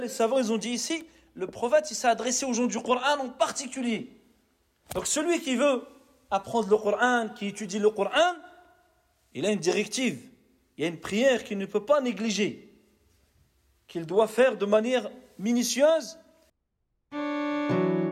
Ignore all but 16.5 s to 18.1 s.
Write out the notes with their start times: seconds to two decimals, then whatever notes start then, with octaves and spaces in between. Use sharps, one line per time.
17.12 D4 C#5
17.69 E3 F#3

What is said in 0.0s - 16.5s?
les savants, ils ont dit ici, le prophète, il s'est adressé aux gens du Coran en particulier. Donc celui qui veut apprendre le Coran, qui étudie le Coran, il a une directive, il y a une prière qu'il ne peut pas négliger, qu'il doit faire de manière minutieuse